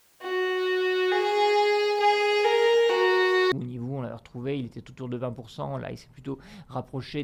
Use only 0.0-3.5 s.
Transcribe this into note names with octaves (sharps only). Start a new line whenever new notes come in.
F#4
G#4
G#4
A#4
F#4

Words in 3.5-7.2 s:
au niveau, on l'a retrouvé, il était autour de 20%, là il s'est plutôt rapproché